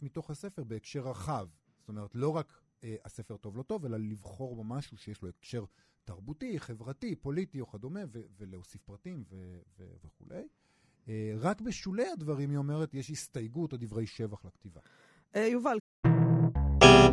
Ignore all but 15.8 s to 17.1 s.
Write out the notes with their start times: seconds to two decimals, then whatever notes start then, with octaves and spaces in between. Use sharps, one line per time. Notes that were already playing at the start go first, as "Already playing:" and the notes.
16.04 B2 D#3 E3
16.55 C#2
16.82 B1 E2 C3 G3 G#5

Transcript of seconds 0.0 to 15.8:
מתוך הספר בהקשר רחב. זאת אומרת, לא רק הספר טוב לא טוב, אלא לבחור בו משהו שיש לו הקשר תרבותי, חברתי, פוליטי או כדומה, ו- ולהוסיף פרטים ו- ו- וכולי. אה, רק בשולי הדברים, היא אומרת, יש הסתייגות או דברי שבח לכתיבה. אה, יובל,